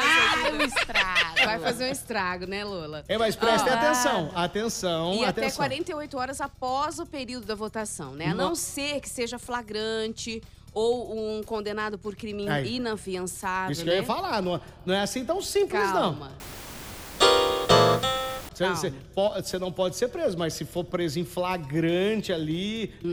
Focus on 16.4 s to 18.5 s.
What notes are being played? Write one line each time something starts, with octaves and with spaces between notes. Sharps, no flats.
C#4 D#4 F4 G4 A#4 B4
A#2 E3 G#3 C5 A5 B5
C4